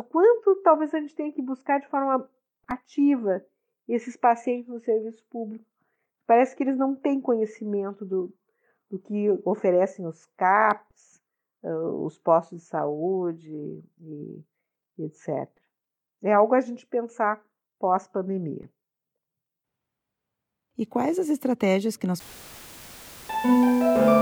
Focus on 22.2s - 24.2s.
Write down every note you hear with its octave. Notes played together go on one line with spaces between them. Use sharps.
A5
B3
G5
E5
D2
D6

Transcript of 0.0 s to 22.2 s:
quanto talvez a gente tenha que buscar de forma ativa esses pacientes no serviço público. Parece que eles não têm conhecimento do, do que oferecem os CAPs, os postos de saúde e, e etc. É algo a gente pensar pós-pandemia. E quais as estratégias que nós